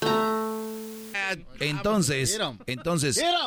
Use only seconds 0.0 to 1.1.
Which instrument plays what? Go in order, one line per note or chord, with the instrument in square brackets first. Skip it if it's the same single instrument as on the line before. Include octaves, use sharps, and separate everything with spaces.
[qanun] A3 A#5